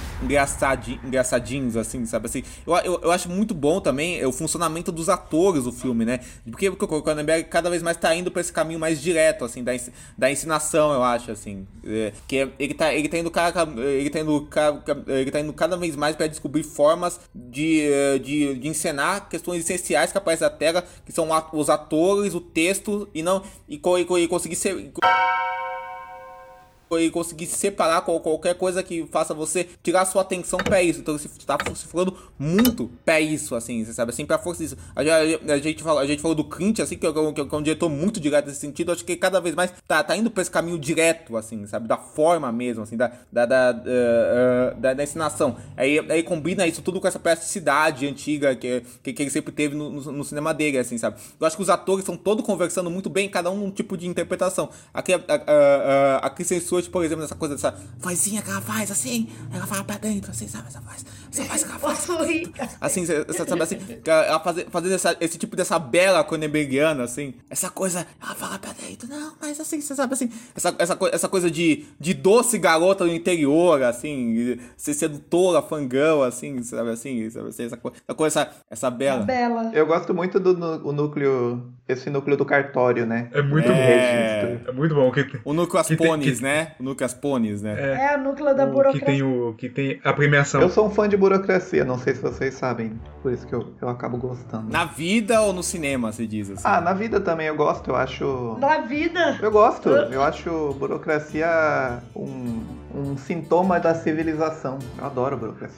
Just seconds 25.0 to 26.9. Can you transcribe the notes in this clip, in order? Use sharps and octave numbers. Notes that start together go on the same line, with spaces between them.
C5 F#5 A#5 E6 G6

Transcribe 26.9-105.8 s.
e conseguir separar qualquer coisa que faça você tirar sua atenção para isso. Então você está se falando muito para isso, assim, você sabe, assim, para força isso. A, a, a, gente falou, a gente falou do Clint, assim, que é, que, que é um diretor muito direto nesse sentido, acho que cada vez mais tá, tá indo para esse caminho direto, assim, sabe, da forma mesmo, assim, da, da, da, uh, uh, da, da. Aí, aí combina isso tudo com essa plasticidade antiga que, que, que ele sempre teve no, no, no, cinema dele, assim, sabe? Eu acho que os atores estão todos conversando muito bem, cada um um tipo de interpretação. Aqui a, a, a, a Kristen Stewart, por exemplo, nessa coisa dessa vozinha que ela faz, assim, ela fala pra dentro, assim, sabe? Essa voz, essa voz que ela faz. Assim, sabe assim, ela fazer, fazer essa, esse tipo dessa bela Cronenbergiana, assim, essa coisa, ela fala pra dentro, não, mas assim, você sabe assim, essa, essa, essa coisa de, de doce garota do interior, assim, ser sedutora, fangão, assim, sabe assim, sabe assim, essa, essa coisa, essa, essa bela. bela. Eu gosto muito do o núcleo, esse núcleo do cartório, né? É muito é... bom. É muito bom. Que, o núcleo Aspones, que... né? O núcleo Aspones, né? É, é o núcleo da burocracia. Que tem, o, que tem a premiação. Eu sou um fã de burocracia, não sei se vocês sabem, por isso que eu, eu acabo gostando. Na vida ou no cinema, se diz assim? Ah, na vida também eu gosto, eu acho... Na vida? Eu gosto, eu acho burocracia um um sintoma da civilização. Eu adoro burocracia.